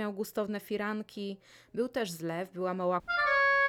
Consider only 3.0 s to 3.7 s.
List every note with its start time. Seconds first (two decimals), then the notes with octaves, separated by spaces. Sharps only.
3.09 F5
3.18 D5
3.26 C#5